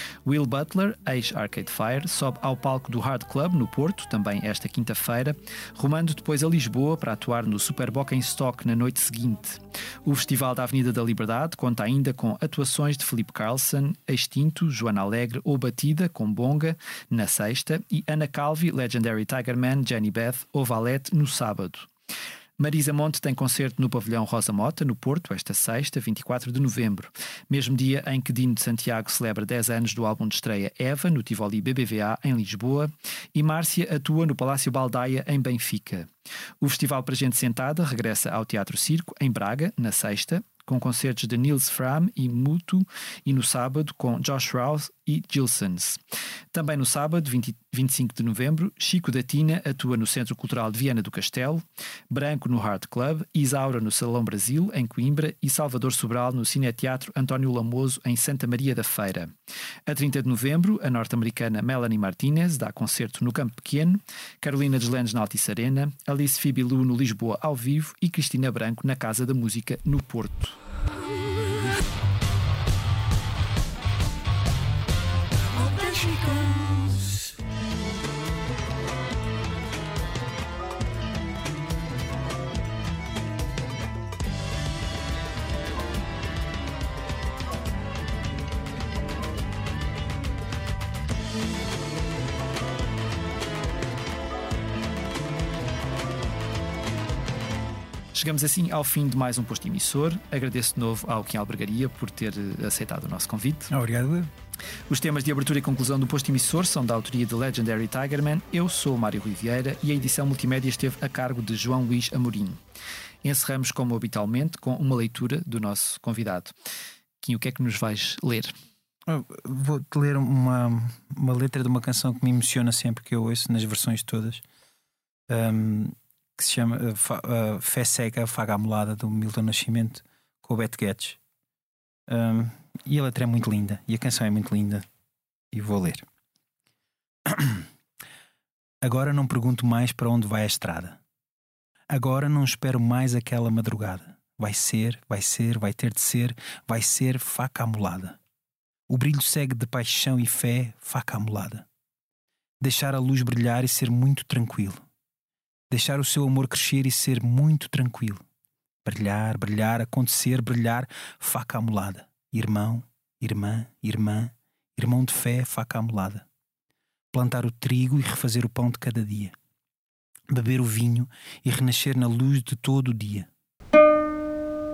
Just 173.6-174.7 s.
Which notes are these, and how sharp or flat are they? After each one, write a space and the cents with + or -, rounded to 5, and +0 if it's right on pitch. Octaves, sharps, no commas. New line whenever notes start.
D#4 -45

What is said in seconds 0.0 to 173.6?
Will Butler, ex-Arcade Fire, sobe ao palco do Hard Club no Porto, também esta quinta-feira, rumando depois depois a Lisboa para atuar no Superboc em Stock na noite seguinte. O Festival da Avenida da Liberdade conta ainda com atuações de Felipe Carlson, Extinto, Joana Alegre ou Batida, com Bonga, na sexta, e Ana Calvi, Legendary Tigerman, Jenny Beth ou Valete no sábado. Marisa Monte tem concerto no Pavilhão Rosa Mota, no Porto, esta sexta, 24 de novembro. Mesmo dia em que Dino de Santiago celebra 10 anos do álbum de estreia Eva, no Tivoli BBVA, em Lisboa. E Márcia atua no Palácio Baldaia, em Benfica. O Festival para Gente Sentada regressa ao Teatro Circo, em Braga, na sexta com concertos de Nils Fram e Mutu, e no sábado com Josh Rouse e Gilsons. Também no sábado, 20, 25 de novembro, Chico da Tina atua no Centro Cultural de Viana do Castelo, Branco no Hard Club, Isaura no Salão Brasil, em Coimbra, e Salvador Sobral no Cineteatro António Lamoso, em Santa Maria da Feira. A 30 de novembro, a norte-americana Melanie Martinez dá concerto no Campo Pequeno, Carolina Deslandes na Altice Arena, Alice Fibilu no Lisboa ao vivo e Cristina Branco na Casa da Música no Porto. Chegamos assim ao fim de mais um posto emissor. Agradeço de novo ao Kim Albergaria por ter eh, aceitado o nosso convite. Obrigado. Os temas de abertura e conclusão do posto emissor são da autoria de Legendary Tigerman. Eu sou o Mário Riviera e a edição multimédia esteve a cargo de João Luís Amorim. Encerramos, como habitualmente, com uma leitura do nosso convidado. Kim, o que é que nos vais ler? Vou-te ler uma, uma letra de uma canção que me emociona sempre que eu ouço nas versões todas. Um, que se chama uh, Fé Cega, Faga Amolada, do Milton Nascimento, com o Beth Guedes. Um, e a letra é muito linda, e a canção é muito linda, e vou ler. Agora não pergunto mais para onde vai a estrada. Agora não espero mais aquela madrugada. Vai ser, vai ser, vai ter de ser, vai ser faca amolada. O brilho segue de paixão e fé, faca amolada. Deixar a luz brilhar e ser muito tranquilo deixar o seu amor crescer e ser muito tranquilo. Brilhar, brilhar, acontecer, brilhar, faca amolada. Irmão, irmã, irmã, irmão de fé, faca amolada. Plantar o trigo e refazer o pão de cada dia. Beber o vinho e renascer na luz de todo o dia.